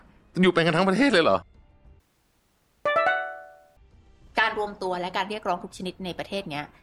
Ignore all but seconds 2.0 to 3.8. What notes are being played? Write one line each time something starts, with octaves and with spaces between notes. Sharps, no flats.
D5
E5
F#5